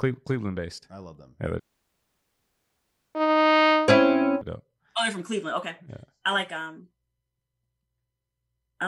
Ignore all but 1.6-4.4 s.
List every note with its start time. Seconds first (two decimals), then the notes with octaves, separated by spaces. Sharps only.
3.17 D#4
3.88 C4 C#4 E4